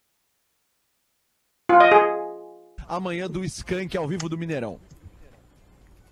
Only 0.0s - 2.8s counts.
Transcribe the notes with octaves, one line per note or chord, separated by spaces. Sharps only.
F4
D#5
G#4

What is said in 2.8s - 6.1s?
amanhã do Skank ao vivo do Mineirão.